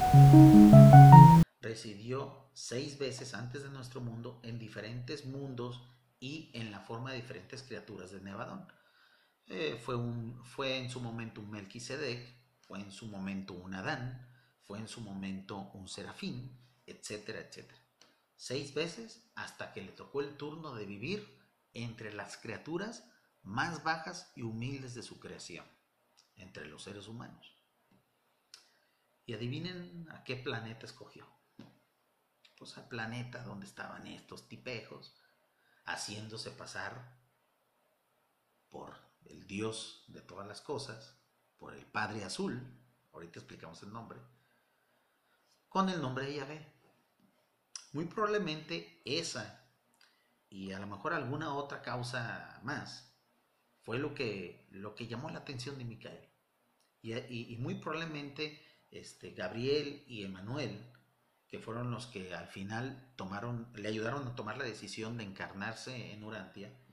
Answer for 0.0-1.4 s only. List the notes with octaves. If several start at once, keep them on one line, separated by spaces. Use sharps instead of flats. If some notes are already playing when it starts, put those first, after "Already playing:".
Already playing: F#5
C#3
D#4
G#3
C#3 E5
C#3 F#5
E3 A#5